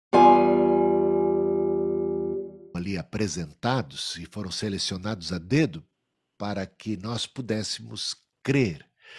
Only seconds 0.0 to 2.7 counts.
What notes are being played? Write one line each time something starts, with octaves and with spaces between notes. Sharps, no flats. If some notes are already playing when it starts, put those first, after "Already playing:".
E2 G3 F4 G#5